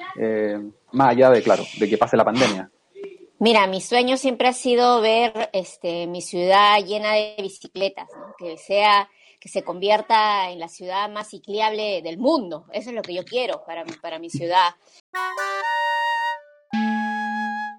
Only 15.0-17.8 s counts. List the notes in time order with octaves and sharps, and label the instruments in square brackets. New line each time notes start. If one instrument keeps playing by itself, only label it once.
[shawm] F#4 [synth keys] B5 C6 A#6
[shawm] G4 [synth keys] D5 F#6 A6
[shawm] A#5
[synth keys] A3 [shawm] G#5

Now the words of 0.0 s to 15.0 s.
eh, más allá de, claro, de que pase la pandemia. Mira, mi sueño siempre ha sido ver este, mi ciudad llena de bicicletas, ¿no? que sea, que se convierta en la ciudad más ciclable del mundo. Eso es lo que yo quiero para mi, para mi ciudad.